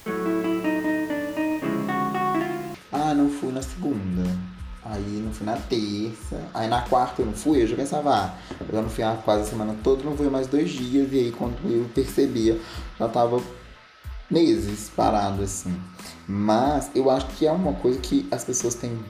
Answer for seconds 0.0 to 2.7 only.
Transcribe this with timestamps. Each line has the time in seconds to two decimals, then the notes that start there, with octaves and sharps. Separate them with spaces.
0.06 A2 F#3 A3
0.26 E4
0.44 E4
0.64 D#4
0.84 D#4
1.10 D4
1.37 D#4
1.62 D2 C#3 F3 G#3 E4
1.89 F#4
2.15 F#4
2.35 E4
2.41 F4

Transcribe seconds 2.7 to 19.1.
ah, não fui na segunda. Aí não fui na terça. Aí na quarta eu não fui, eu já pensava, ah, eu não fui a quase a semana toda, não fui mais dois dias. E aí quando eu percebia, já tava meses parado assim. Mas eu acho que é uma coisa que as pessoas têm.